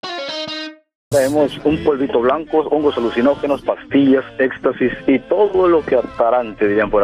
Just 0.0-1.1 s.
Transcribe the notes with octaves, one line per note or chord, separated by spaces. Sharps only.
F#4
F4
C#4
D#4
D#4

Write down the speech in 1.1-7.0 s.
Traemos un polvito blanco, hongos alucinógenos, pastillas, éxtasis y todo lo que atarante dirían por